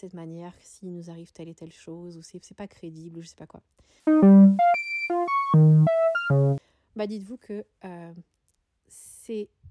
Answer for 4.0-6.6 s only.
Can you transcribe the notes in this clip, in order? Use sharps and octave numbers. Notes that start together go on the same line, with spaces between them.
D#4
G3
F5
D7
F4
C#6
D#3
E5
F6
C#3